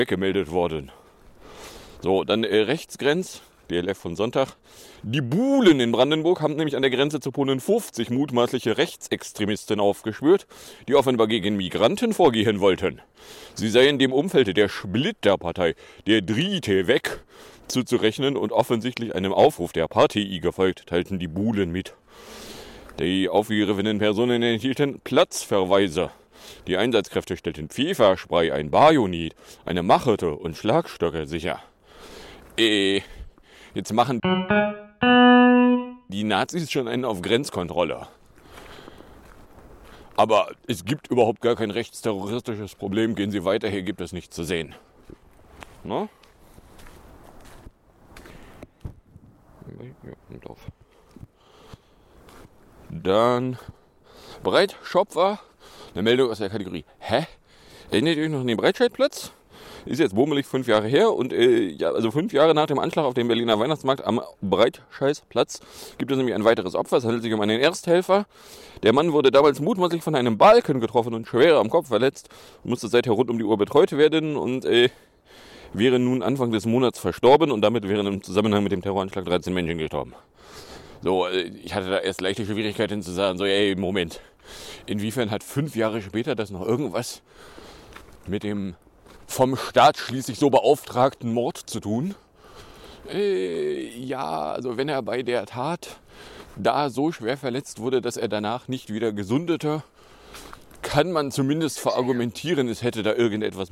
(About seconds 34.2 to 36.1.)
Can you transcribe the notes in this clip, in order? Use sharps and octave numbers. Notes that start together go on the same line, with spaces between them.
F#3
G#3
B3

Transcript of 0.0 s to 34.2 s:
weggemeldet worden. So, dann äh, Rechtsgrenz, DLF von Sonntag. Die Buhlen in Brandenburg haben nämlich an der Grenze zu Polen 50 mutmaßliche Rechtsextremisten aufgespürt, die offenbar gegen Migranten vorgehen wollten. Sie seien dem Umfeld der Splitterpartei, der Driete weg, zuzurechnen und offensichtlich einem Aufruf der Partei gefolgt, teilten die Buhlen mit. Die aufgegriffenen Personen enthielten Platzverweise. Die Einsatzkräfte stellten Pfefferspray, ein Bajonit, eine Machete und Schlagstöcke sicher. Äh, Jetzt machen